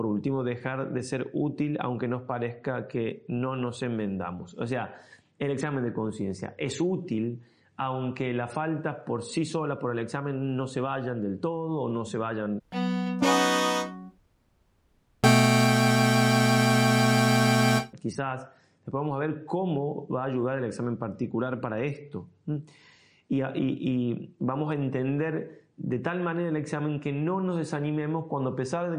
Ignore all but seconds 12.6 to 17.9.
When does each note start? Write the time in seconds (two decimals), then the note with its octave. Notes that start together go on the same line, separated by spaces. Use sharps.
12.72 F#3 B3
13.22 B3 C#4 D#4 F#4
15.23 B2 A3 G5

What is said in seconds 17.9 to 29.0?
quizás vamos a ver cómo va a ayudar el examen particular para esto. Y, vamos a entender de tal manera el examen que no nos desanimemos cuando a pesar de